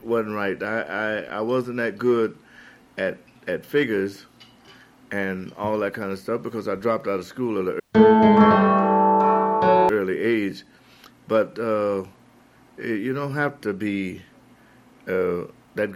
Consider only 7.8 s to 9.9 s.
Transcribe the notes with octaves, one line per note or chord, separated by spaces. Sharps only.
A2 A3
G#3
E3 G#3 A3
G3
A2
E3 A3
A2 F#3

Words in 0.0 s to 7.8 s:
wasn't right. I, I, I wasn't that good at at figures and all that kind of stuff because I dropped out of school at an